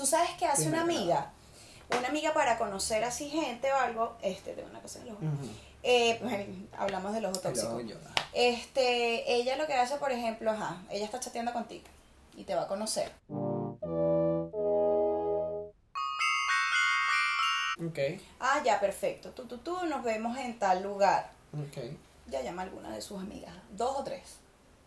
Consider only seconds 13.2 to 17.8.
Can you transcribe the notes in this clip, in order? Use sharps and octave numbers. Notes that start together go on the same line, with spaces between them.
A#2 D3 G3
E2 E3 D5
E2 G#4 D#5
C#6 D#6
D#6 E6 C7 C#7 E7 F7
C#6 F#6 G6 A#6 C#7
F6 F#6 C7 F#7
D6 F#6 A#6 C7 D7
E6 F7